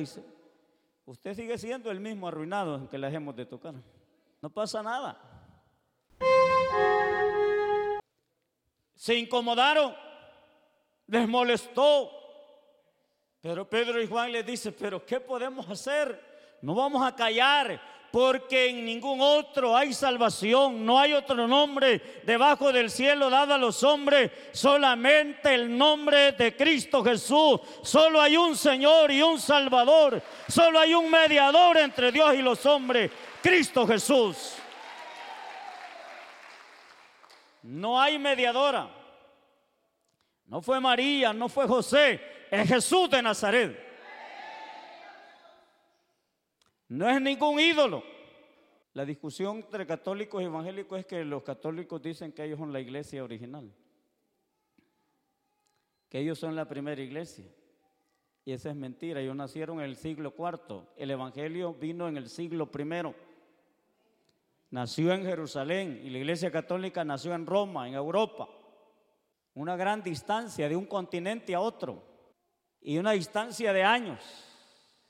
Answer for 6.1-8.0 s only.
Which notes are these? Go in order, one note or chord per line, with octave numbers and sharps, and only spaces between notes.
C5
F#4 G#4
G#4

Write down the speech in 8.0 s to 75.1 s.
Se incomodaron. Les molestó. Pero Pedro y Juan le dicen, pero ¿qué podemos hacer? No vamos a callar porque en ningún otro hay salvación, no hay otro nombre debajo del cielo dado a los hombres, solamente el nombre de Cristo Jesús. Solo hay un Señor y un Salvador, solo hay un mediador entre Dios y los hombres, Cristo Jesús. No hay mediadora. No fue María, no fue José, es Jesús de Nazaret. No es ningún ídolo. La discusión entre católicos y evangélicos es que los católicos dicen que ellos son la iglesia original, que ellos son la primera iglesia. Y esa es mentira. Ellos nacieron en el siglo IV. El evangelio vino en el siglo I. Nació en Jerusalén y la iglesia católica nació en Roma, en Europa. Una gran distancia de un continente a otro y una distancia de años.